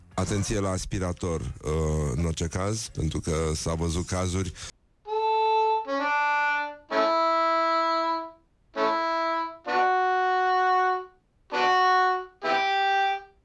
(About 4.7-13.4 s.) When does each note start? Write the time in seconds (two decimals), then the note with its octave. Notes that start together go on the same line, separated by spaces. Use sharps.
5.08 A4
5.87 C#4
6.00 D4
6.91 A3 C#4 E4
8.76 A3 C#4 E4
9.67 B3 D4 F#4
11.53 B3 D4 F#4
12.44 B3 E4 G4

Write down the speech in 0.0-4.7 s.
Atenție la aspirator uh, în orice caz, pentru că s-a văzut cazuri